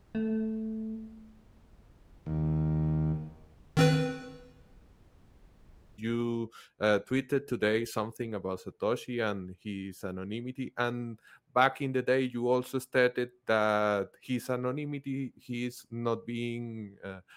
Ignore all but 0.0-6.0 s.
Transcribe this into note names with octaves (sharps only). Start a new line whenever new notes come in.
A3
D#2
D#3 C4 B4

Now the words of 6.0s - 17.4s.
You uh, tweeted today something about Satoshi and his anonymity. And back in the day, you also stated that his anonymity, he's not being uh,